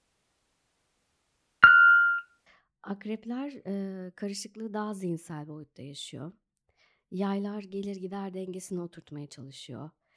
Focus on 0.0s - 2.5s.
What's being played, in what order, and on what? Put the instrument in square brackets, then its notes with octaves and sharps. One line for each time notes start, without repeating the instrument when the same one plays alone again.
[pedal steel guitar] F6 F#6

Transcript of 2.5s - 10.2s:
Akrepler e, karışıklığı daha zihinsel boyutta yaşıyor. Yaylar gelir gider dengesini oturtmaya çalışıyor.